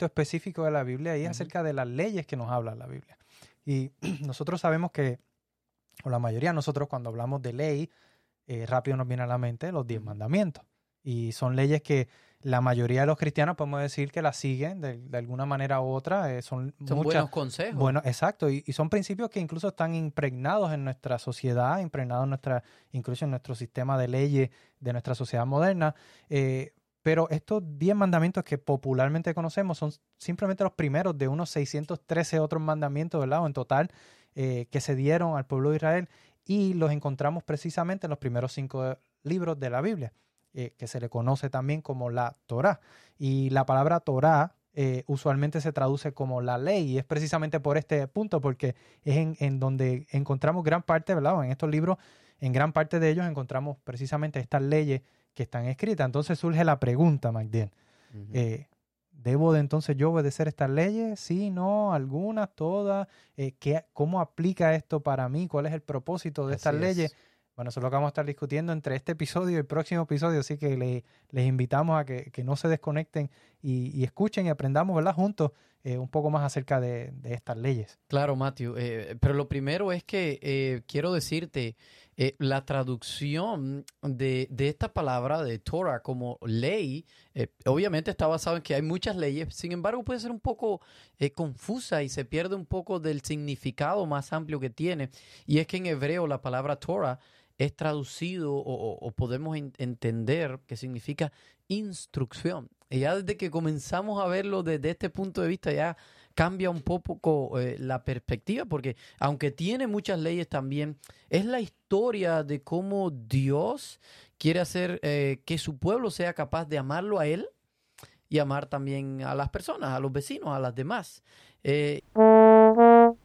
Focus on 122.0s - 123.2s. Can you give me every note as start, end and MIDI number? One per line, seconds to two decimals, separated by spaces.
122.18 122.72 57
122.77 123.07 58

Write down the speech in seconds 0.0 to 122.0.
específico de la Biblia y acerca de las leyes que nos habla la Biblia. Y nosotros sabemos que, o la mayoría de nosotros cuando hablamos de ley, eh, rápido nos viene a la mente los diez mandamientos. Y son leyes que la mayoría de los cristianos podemos decir que las siguen de, de alguna manera u otra. eh, son Son muchas, buenos consejos. bueno, exacto, y, y son principios que incluso están impregnados en nuestra sociedad, impregnados en nuestra, incluso en nuestro sistema de leyes de nuestra sociedad moderna. eh, pero estos 10 mandamientos que popularmente conocemos son simplemente los primeros de unos 613 otros mandamientos, ¿verdad? O en total, eh, que se dieron al pueblo de Israel y los encontramos precisamente en los primeros cinco libros de la Biblia, eh, que se le conoce también como la Torá. Y la palabra Torá eh, usualmente se traduce como la ley y es precisamente por este punto, porque es en, en donde encontramos gran parte, ¿verdad? O En estos libros, en gran parte de ellos encontramos precisamente estas leyes que están escritas. Entonces surge la pregunta, Magdiel. Eh, ¿Debo de entonces yo obedecer estas leyes? Sí, no, algunas, todas. Eh, ¿qué- ¿Cómo aplica esto para mí? ¿Cuál es el propósito de estas Así leyes? Bueno, eso es lo que vamos a estar discutiendo entre este episodio y el próximo episodio, así que le- les invitamos a que, que no se desconecten y, escuchen y aprendamos, ¿verdad? Juntos eh, un poco más acerca de, estas leyes. Claro, Matthew. eh, pero lo primero es que eh, quiero decirte, la traducción de, de esta palabra de Torah como ley, obviamente está basado en que hay muchas leyes, sin embargo puede ser un poco confusa y se pierde un poco del significado más amplio que tiene. Y es que en hebreo la palabra Torah es traducido o, podemos en- entender que significa instrucción. Y ya desde que comenzamos a verlo desde este punto de vista ya cambia un poco eh, la perspectiva, porque aunque tiene muchas leyes también, es la historia de cómo Dios quiere hacer eh, que su pueblo sea capaz de amarlo a Él y amar también a las personas, a los vecinos, a las demás. Eh,